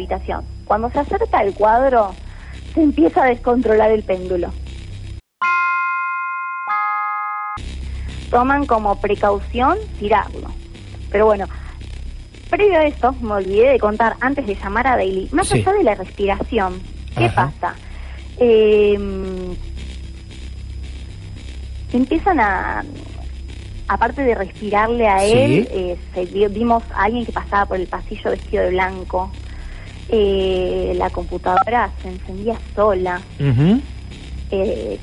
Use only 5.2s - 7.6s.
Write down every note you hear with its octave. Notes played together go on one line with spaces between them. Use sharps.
C6 F6 C7 D#7
G#5 D#6 G#6 C7